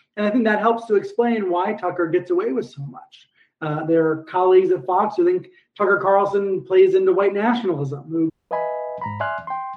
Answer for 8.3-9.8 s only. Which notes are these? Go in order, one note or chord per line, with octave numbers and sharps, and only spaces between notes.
B4 D#5 E5 G#5 B5
G#2 A#5 B5
D5 E5 G#5 C6 F6 F#6
G5 C6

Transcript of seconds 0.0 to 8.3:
and I think that helps to explain why Tucker gets away with so much. Uh, there are colleagues at Fox who think Tucker Carlson plays into white nationalism, who